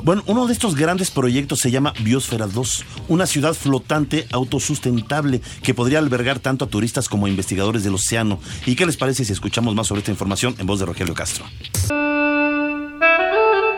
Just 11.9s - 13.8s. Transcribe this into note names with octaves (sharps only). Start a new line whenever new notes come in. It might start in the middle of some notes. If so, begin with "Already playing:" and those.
Already playing: D4
E4
F#4
G4
A4
G4
A4